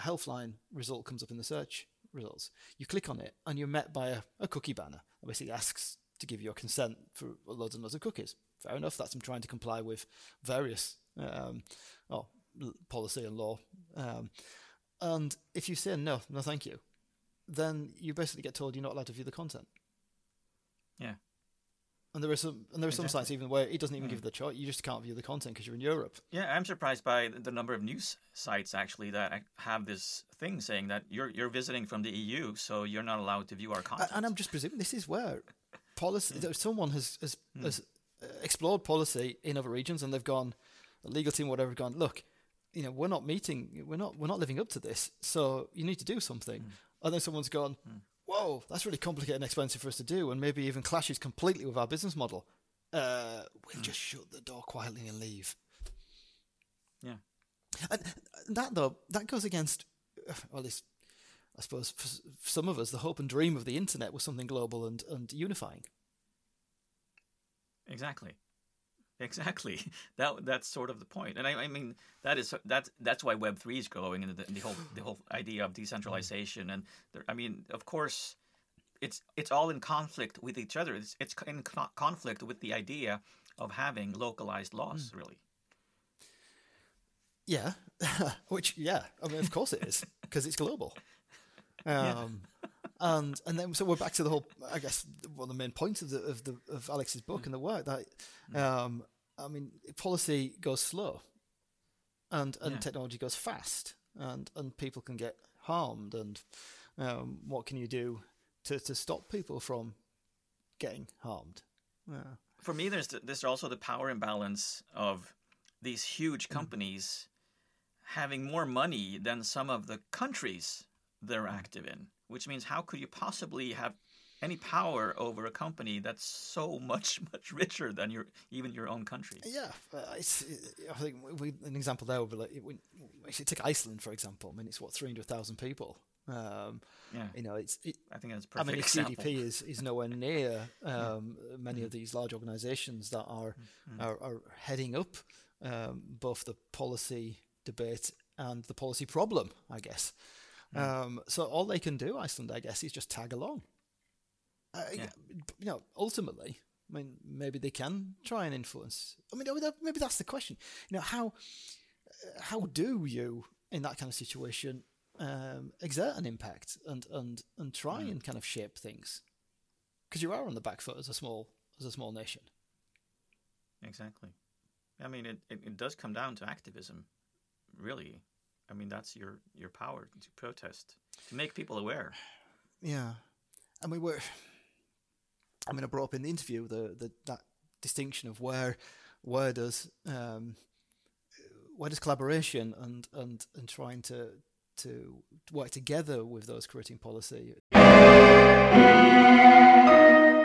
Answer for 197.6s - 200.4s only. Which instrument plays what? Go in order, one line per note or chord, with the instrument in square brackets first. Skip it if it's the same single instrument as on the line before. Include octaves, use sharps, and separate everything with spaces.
[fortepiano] C2 B3 D#5 [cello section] G#4 C5 D5
[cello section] B3 F4 [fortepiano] F#4 B4 [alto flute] F#5
[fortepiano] D#4 D#6 [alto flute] D#5